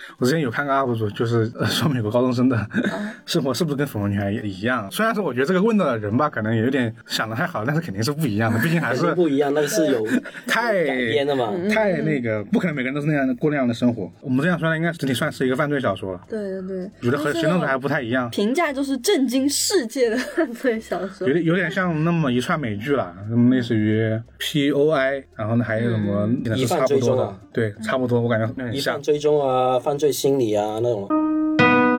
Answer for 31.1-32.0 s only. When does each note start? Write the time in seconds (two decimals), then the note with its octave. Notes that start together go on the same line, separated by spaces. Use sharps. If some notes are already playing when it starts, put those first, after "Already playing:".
Already playing: D#4
31.59 B3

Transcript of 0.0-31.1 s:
我之前有看个 UP 主，就是呃说美国高中生的 生活是不是跟绯闻女孩也一样？虽然说我觉得这个问的人吧，可能有点想的太好，但是肯定是不一样的，毕竟还是不一样，那个是有太改编的嘛。太那个，不可能每个人都是那样的过那样的生活。我们这样说呢，应该整体算是一个犯罪小说了，对对对，有的和行动者还不太一样，评价就是震惊世界的犯罪小说有。点有点像那么一串美剧了，那么类似于 POI，然后呢还有什么也是差不多的对，差不多，我感觉有点像疑犯，追踪啊，犯罪心理啊那种。